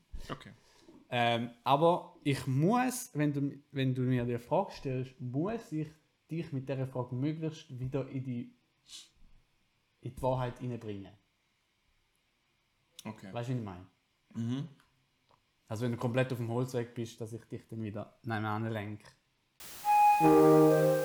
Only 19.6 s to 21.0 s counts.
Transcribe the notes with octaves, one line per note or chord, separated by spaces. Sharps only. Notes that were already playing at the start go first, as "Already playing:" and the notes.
G#5
D#3 G4
C5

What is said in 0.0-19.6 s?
Okay. ähm, aber ich muss, wenn du, wenn du mir die Frage stellst, muss ich dich mit dieser Frage möglichst wieder in die, in die Wahrheit hineinbringen. Okay. Weißt du, was ich meine? Mhm. Also wenn du komplett auf dem Holzweg bist, dass ich dich dann wieder nebenan lenke.